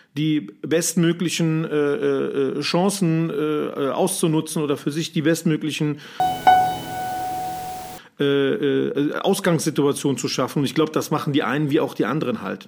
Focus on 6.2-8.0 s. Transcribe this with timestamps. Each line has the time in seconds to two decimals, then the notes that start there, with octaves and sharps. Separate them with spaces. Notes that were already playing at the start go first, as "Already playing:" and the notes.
Already playing: F#5
6.47 F#5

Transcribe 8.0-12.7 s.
äh, äh, Ausgangssituationen zu schaffen. Und ich glaube, das machen die einen wie auch die anderen halt.